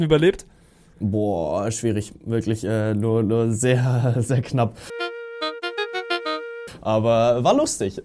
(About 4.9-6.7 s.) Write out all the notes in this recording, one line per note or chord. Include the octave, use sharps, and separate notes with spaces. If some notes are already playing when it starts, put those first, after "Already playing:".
Already playing: A#4
F4
D#4
F4 A#4
G#4
F#4
F4
D#4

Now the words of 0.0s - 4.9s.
überlebt? Boah, schwierig, wirklich äh, nur, nur sehr, sehr knapp.